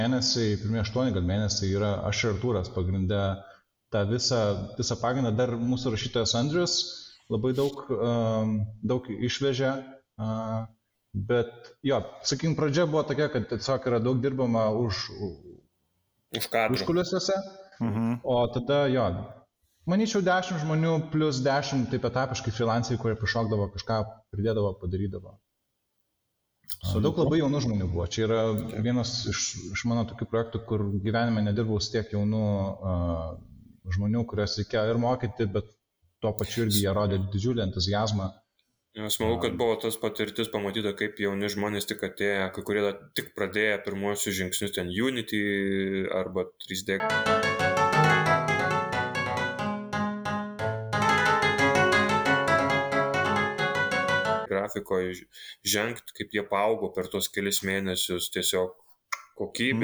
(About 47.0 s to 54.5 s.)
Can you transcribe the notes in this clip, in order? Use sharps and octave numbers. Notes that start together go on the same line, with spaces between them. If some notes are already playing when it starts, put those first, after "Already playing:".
Already playing: A3 C#5
B4
A3 A4
C#5
F#3 C#5
A4
D#3 A4
F#4
G#4
B2 E4
G#4
F#3
A4
B2 B4
C#5
B2
B4
G#3
G#3
G#3
A2
G#3
A4
G#4
B4
G#3 A4
G#4
C#3 G#4
F#4
G#3 G#4
A4
C#3 F#4
E4
C#3
G#4
C#3 E4
F#4
G#3 A4
G#4
F#3 G#4
B4
F#3 C#5
B4
A3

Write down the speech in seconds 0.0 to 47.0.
mėnesiai, pirmi aštuoni gal mėnesiai yra aš ir Artūras pagrindė tą visą, visą pagrindą. Dar mūsų rašytojas Andrius labai daug, um, daug išvežė. Uh, bet jo, sakykim, pradžia buvo tokia, kad tiesiog yra daug dirbama už, už kadrų. Užkuliuosiuose. Mhm. O tada jo, manyčiau, 10 žmonių plus 10 taip etapiškai freelanceriai, kurie pašokdavo kažką, pridėdavo, padarydavo. Su daug labai jaunų žmonių buvo. Čia yra vienas iš, iš mano tokių projektų, kur gyvenime nedirbau su tiek jaunų uh, žmonių, kuriuos reikėjo ir mokyti, bet tuo pačiu irgi jie rodė didžiulį entuzijazmą. Smagu, kad buvo tas patirtis pamatyta, kaip jauni žmonės tik atėję, kai kurie tik pradėję pirmuosius žingsnius ten Unity arba 3D